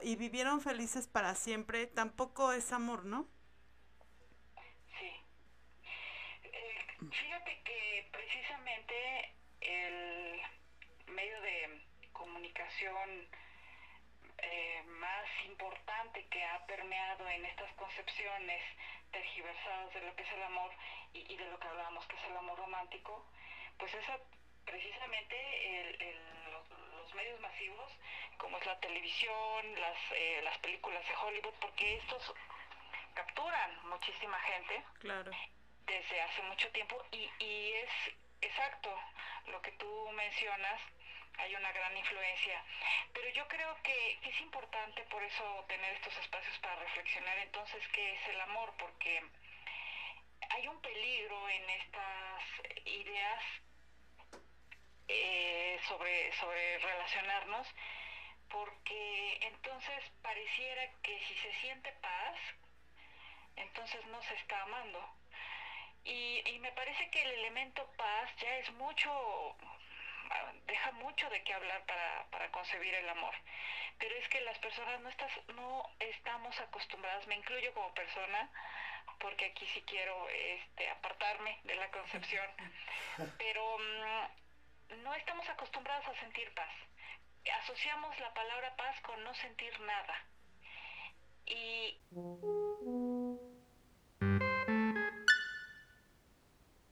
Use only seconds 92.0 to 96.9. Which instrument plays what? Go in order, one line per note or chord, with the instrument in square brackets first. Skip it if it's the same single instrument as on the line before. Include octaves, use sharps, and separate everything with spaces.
[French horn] F3
G#4
B3
[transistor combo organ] G2
C5
A3
G#4
[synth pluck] F#6 A6